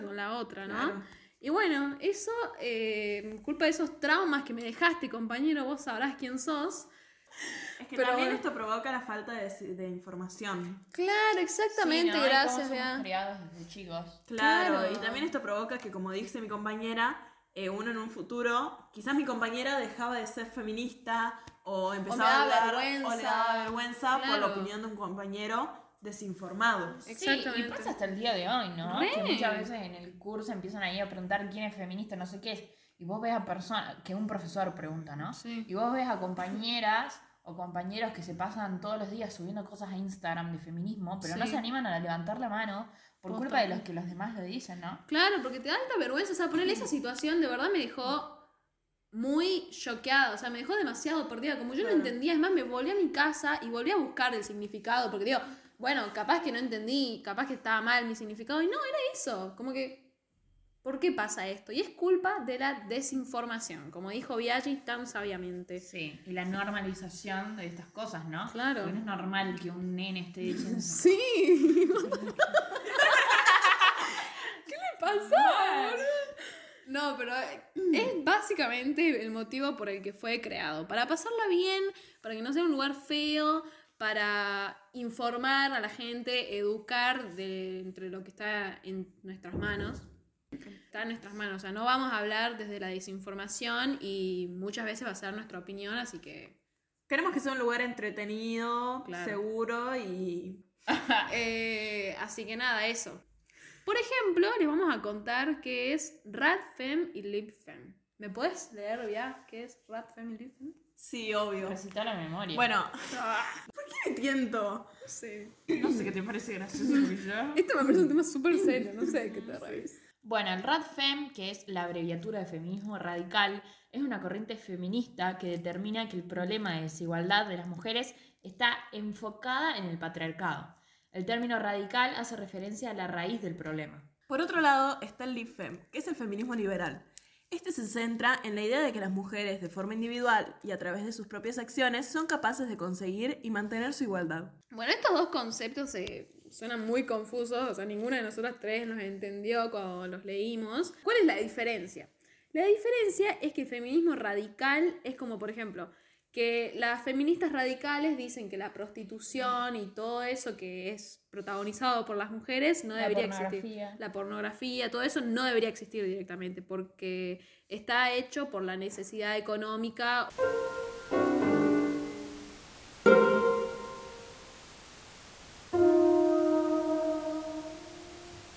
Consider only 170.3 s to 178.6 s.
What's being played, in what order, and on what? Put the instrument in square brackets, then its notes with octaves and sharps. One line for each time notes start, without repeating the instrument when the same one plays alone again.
[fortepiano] A#4 C5
C4 D4 E4 F#4
D#3 G#3 D4
[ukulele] A#4 C5
[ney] D#4 [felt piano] F4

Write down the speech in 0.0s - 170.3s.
con la otra, no? Claro. Y bueno, eso, eh, culpa de esos traumas que me dejaste, compañero, vos sabrás quién sos. Es que Pero también bueno. esto provoca la falta de, de información. Claro, exactamente, Sí, ¿no? Gracias, somos criados desde chicos. Claro, Claro. y también esto provoca que, como dice mi compañera, eh, uno en un futuro, quizás mi compañera dejaba de ser feminista o empezaba daba a hablar vergüenza. o le daba vergüenza por la opinión de un compañero desinformado. Sí, y Exactamente. pasa hasta el día de hoy, ¿no? Re. Que muchas veces en el curso empiezan ahí a preguntar quién es feminista, no sé qué es. Y vos ves a personas, que un profesor pregunta, ¿no? Sí. Y vos ves a compañeras o compañeros que se pasan todos los días subiendo cosas a Instagram de feminismo, pero no se animan a levantar la mano por Posta. culpa de los que los demás lo dicen, ¿no? Claro, porque te da alta vergüenza. O sea, ponerle esa situación de verdad me dejó muy choqueada. O sea, me dejó demasiado perdida. Como yo Claro. no entendía, es más, me volví a mi casa y volví a buscar el significado. Porque digo, bueno, capaz que no entendí, capaz que estaba mal mi significado. Y no, era eso. Como que, ¿por qué pasa esto? Y es culpa de la desinformación, como dijo Biaggi tan sabiamente. Sí, y la normalización de estas cosas, ¿no? Claro. Porque no es normal que un nene esté diciendo... Sí. ¿Qué le pasó? No, pero es básicamente el motivo por el que fue creado. Para pasarla bien, para que no sea un lugar feo, para informar a la gente, educar de entre lo que está en nuestras manos. Está en nuestras manos. O sea, no vamos a hablar desde la desinformación y muchas veces va a ser nuestra opinión, así que Queremos que sea un lugar entretenido, Claro. seguro y... Eh, así que nada, eso. Por ejemplo, les vamos a contar qué es Radfem y Libfem. ¿Me puedes leer ya qué es Radfem y Libfem? Sí, obvio. Recitar la memoria. Bueno, ¿por qué me tiento? Sí. no sé qué te parece gracioso que yo. Esto me parece un tema súper serio, no sé de qué te reís. Bueno, el RADFEM, que es la abreviatura de feminismo radical, es una corriente feminista que determina que el problema de desigualdad de las mujeres está enfocada en el patriarcado. El término radical hace referencia a la raíz del problema. Por otro lado está el LibFem, que es el feminismo liberal. Este se centra en la idea de que las mujeres de forma individual y a través de sus propias acciones son capaces de conseguir y mantener su igualdad. Bueno, estos dos conceptos se suenan muy confusos, o sea, ninguna de nosotras tres los entendió cuando los leímos. ¿Cuál es la diferencia? La diferencia es que el feminismo radical es como, por ejemplo, que las feministas radicales dicen que la prostitución y todo eso que es protagonizado por las mujeres no La debería pornografía. existir. La pornografía, todo eso no debería existir directamente porque está hecho por la necesidad económica